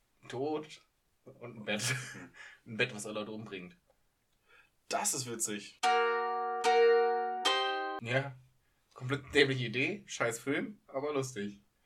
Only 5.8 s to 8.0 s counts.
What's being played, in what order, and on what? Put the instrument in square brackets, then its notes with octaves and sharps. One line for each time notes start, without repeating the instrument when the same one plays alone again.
[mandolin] A#3 F#4 A#4
A#3 F#4 A#4
D#4 G4 C5 G5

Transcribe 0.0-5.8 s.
Tod und ein Bett. ein Bett, was alle Leute umbringt. Das ist witzig.